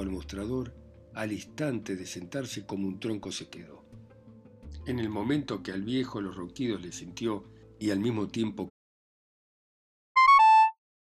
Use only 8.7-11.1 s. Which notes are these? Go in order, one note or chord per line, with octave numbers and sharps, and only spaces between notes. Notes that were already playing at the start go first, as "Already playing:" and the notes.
C6
C#6
A5